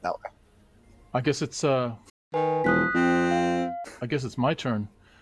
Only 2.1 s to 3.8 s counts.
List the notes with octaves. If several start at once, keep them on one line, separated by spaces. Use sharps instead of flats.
D#3 B4 G#5
E1 F3 D#6 F#6 B6
F2 C4
F5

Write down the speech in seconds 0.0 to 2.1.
That way. I guess it's uh,